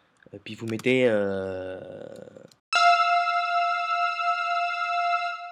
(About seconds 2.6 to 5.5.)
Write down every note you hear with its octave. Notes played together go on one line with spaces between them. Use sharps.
F5 E6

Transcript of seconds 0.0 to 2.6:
puis vous mettez euh,